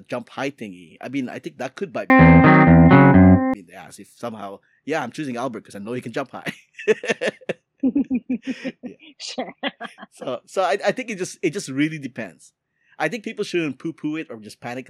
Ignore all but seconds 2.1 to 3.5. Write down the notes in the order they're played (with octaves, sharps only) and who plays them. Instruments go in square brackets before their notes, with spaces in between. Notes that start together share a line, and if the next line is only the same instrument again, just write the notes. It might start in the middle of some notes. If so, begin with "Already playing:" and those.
Already playing: [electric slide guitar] C4
E2
D#3 F#3
E2
C#3 F#3
F#2